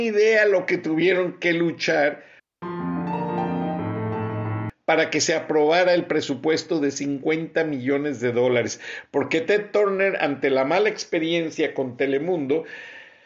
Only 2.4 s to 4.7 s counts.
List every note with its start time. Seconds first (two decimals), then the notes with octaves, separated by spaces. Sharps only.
2.62 F3 C6
2.80 F2
2.96 D3
3.07 A5
3.12 A#3 A#5
3.29 F3
3.38 G5
3.46 F2
3.62 D#4
3.79 A2
3.95 A3
4.12 A2 A5
4.29 D#4
4.45 A2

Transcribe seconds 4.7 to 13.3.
para que se aprobara el presupuesto de 50 millones de dólares, porque Ted Turner, ante la mala experiencia con Telemundo,